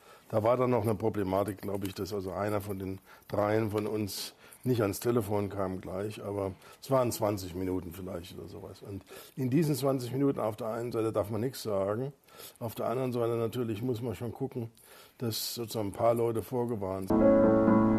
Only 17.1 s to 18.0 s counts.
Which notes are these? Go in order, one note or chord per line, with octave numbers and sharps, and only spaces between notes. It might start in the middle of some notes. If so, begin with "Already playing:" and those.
Already playing: B1 A2
C#4
A2
A2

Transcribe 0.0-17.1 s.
Da war dann noch eine Problematik, glaube ich, dass also einer von den dreien von uns nicht ans Telefon kam gleich, aber es waren 20 Minuten vielleicht oder sowas. Und in diesen 20 Minuten auf der einen Seite darf man nichts sagen, auf der anderen Seite natürlich muss man schon gucken, dass sozusagen ein paar Leute vorgewarnt